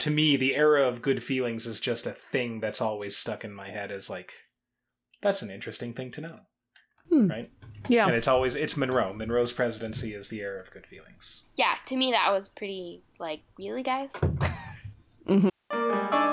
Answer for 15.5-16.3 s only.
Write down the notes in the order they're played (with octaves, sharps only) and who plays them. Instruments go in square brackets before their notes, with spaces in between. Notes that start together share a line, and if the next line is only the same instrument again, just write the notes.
[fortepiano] A#3 D5
G3 G#3
D4 D#4 D5 G#5 C#6 E6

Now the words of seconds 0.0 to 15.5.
To me, the era of good feelings is just a thing that's always stuck in my head as like, that's an interesting thing to know, Hmm. right? Yeah. And it's always it's Monroe. Monroe's presidency is the era of good feelings. Yeah, to me that was pretty like really guys. Mhm.